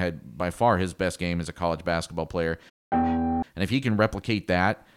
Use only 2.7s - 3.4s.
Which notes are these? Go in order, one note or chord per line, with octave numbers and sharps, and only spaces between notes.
E2 G5